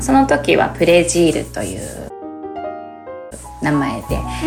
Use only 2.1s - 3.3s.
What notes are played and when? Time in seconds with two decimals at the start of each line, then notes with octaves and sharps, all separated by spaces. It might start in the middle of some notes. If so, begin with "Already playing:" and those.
Already playing: G4 A#4
2.22 D#4
2.43 G4
2.56 F5
2.64 D#5
3.06 C5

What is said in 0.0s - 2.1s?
その時はプレジールという